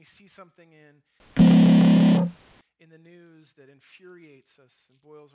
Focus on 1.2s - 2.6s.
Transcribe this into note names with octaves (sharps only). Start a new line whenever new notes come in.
F3 G#3 B3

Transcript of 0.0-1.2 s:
see something in,